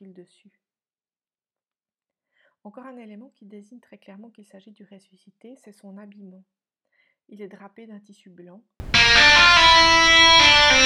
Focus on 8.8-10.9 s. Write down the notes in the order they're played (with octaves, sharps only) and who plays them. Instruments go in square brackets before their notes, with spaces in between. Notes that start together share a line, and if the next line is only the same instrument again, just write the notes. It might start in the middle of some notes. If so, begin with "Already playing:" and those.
[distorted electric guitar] A#3
D4
F4
E4
D4
C4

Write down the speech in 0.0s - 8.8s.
le dessus. Encore un élément qui désigne très clairement qu'il s'agit du ressuscité, c'est son habillement. Il est drapé d'un tissu blanc